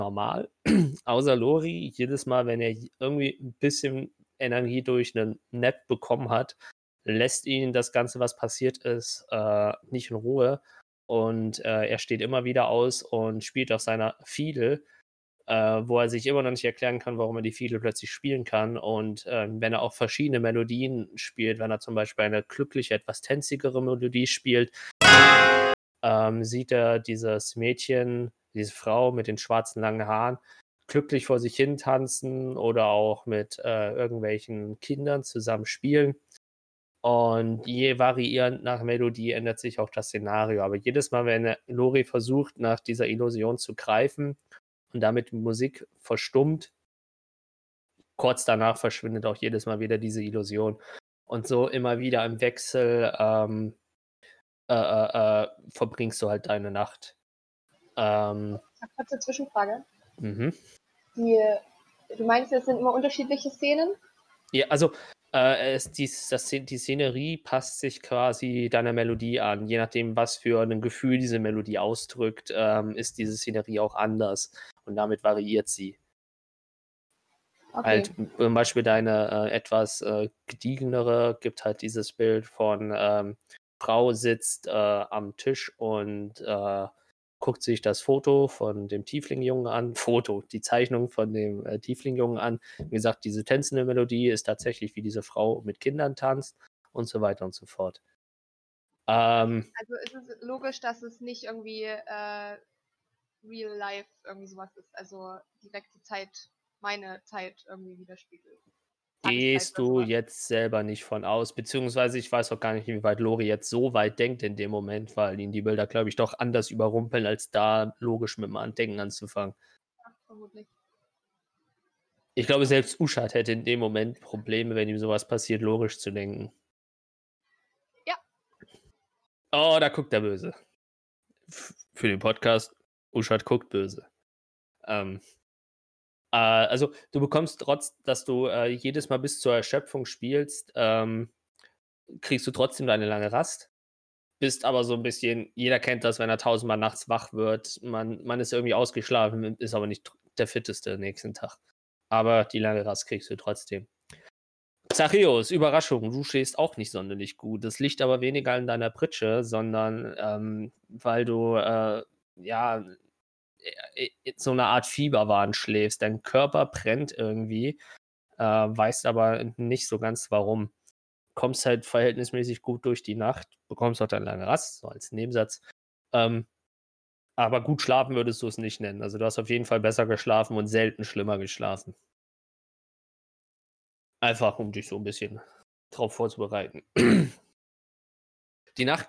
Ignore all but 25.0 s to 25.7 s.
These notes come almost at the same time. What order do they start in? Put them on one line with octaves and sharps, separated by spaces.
E5 F#4 G#4 F5 C4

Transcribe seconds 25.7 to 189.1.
ähm, sieht er dieses Mädchen, diese Frau mit den schwarzen langen Haaren, glücklich vor sich hin tanzen oder auch mit äh, irgendwelchen Kindern zusammen spielen. Und je variierend nach Melodie ändert sich auch das Szenario. Aber jedes Mal, wenn Lori versucht, nach dieser Illusion zu greifen und damit die Musik verstummt, kurz danach verschwindet auch jedes Mal wieder diese Illusion. Und so immer wieder im Wechsel ähm, äh, äh, äh, verbringst du halt deine Nacht. Ähm, Kurze Zwischenfrage. mhm. Die, du meinst, es sind immer unterschiedliche Szenen? Ja, also äh, es, die, das, die Szenerie passt sich quasi deiner Melodie an. Je nachdem, was für ein Gefühl diese Melodie ausdrückt, ähm, ist diese Szenerie auch anders. Und damit variiert sie. Okay. Halt zum Beispiel deine äh, etwas äh, gediegenere gibt halt dieses Bild von ähm, Frau sitzt äh, am Tisch und äh, guckt sich das Foto von dem Tieflingjungen an. Foto, die Zeichnung von dem äh, Tieflingjungen an. Wie gesagt, diese tänzende Melodie ist tatsächlich wie diese Frau mit Kindern tanzt und so weiter und so fort. Ähm, Also ist es logisch, dass es nicht irgendwie äh, real life irgendwie sowas ist. Also direkte Zeit, meine Zeit irgendwie widerspiegelt. Gehst du jetzt selber nicht von aus, beziehungsweise ich weiß auch gar nicht, wie weit Lori jetzt so weit denkt in dem Moment, weil ihn die Bilder, glaube ich, doch anders überrumpeln, als da logisch mit dem Andenken anzufangen. Vermutlich. Ich glaube, selbst Uschat hätte in dem Moment Probleme, wenn ihm sowas passiert, logisch zu denken. Ja. Oh, da guckt er böse. F für den Podcast, Uschat guckt böse. Ähm, äh, also, du bekommst trotz, dass du äh, jedes Mal bis zur Erschöpfung spielst, ähm, kriegst du trotzdem deine lange Rast. Bist aber so ein bisschen, jeder kennt das, wenn er tausendmal nachts wach wird. Man, man ist irgendwie ausgeschlafen, ist aber nicht der fitteste nächsten Tag. Aber die lange Rast kriegst du trotzdem. Zachäus, Überraschung, du stehst auch nicht sonderlich gut. Das liegt aber weniger an deiner Pritsche, sondern ähm, weil du äh, ja so eine Art Fieberwahn schläfst. Dein Körper brennt irgendwie, äh, weißt aber nicht so ganz warum. Kommst halt verhältnismäßig gut durch die Nacht, bekommst auch dann lange Rast, so als Nebensatz. Ähm, aber gut schlafen würdest du es nicht nennen. Also du hast auf jeden Fall besser geschlafen und selten schlimmer geschlafen. Einfach um dich so ein bisschen darauf vorzubereiten. Die Nacht